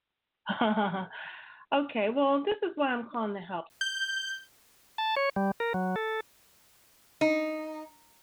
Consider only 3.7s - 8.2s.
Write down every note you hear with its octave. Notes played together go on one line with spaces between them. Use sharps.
G6
A5
C#5
G3
A#4
F#3
A4
D#4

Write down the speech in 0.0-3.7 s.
okay, well, this is why I'm calling to help.